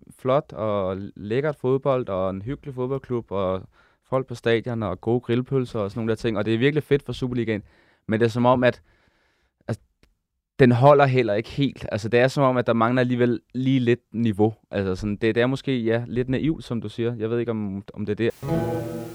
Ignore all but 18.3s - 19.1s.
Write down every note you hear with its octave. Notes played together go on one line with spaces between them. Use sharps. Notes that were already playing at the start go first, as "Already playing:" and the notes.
C#3
E3
A#2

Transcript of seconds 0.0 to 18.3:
flot og lækkert fodbold, og en hyggelig fodboldklub, og folk på stadion, og gode grillpølser og sådan nogle der ting. Og det er virkelig fedt for Superligaen. Men det er som om, at altså, den holder heller ikke helt. Altså, det er som om, at der mangler alligevel lige lidt niveau. Altså, sådan, det, det er måske ja, lidt naivt, som du siger. Jeg ved ikke, om, om det er det.